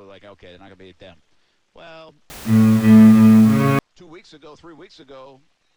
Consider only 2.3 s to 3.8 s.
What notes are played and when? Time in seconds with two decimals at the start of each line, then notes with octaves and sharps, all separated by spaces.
2.46 A2
2.80 A2
3.14 A2
3.48 C#3